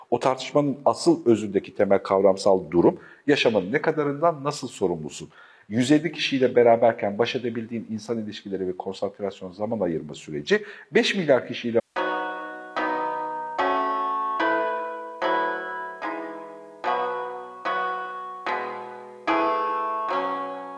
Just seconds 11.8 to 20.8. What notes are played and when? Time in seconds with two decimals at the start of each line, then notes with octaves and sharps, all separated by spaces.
11.96 F#3 B3 D#4 F#4
12.76 D#3 F#3 B3 D#4
13.58 A3 C#4 F#4
14.40 A3 E4 B4
15.22 F#3 A3 E4 B4
16.02 E3 G#3 D#4
16.84 B2 F#3 B3 F#4
17.65 F#3 B3 F#4
18.46 B2 G#3 B3
19.27 A3 E4 G#4 B4
20.08 B2 F#3 C#4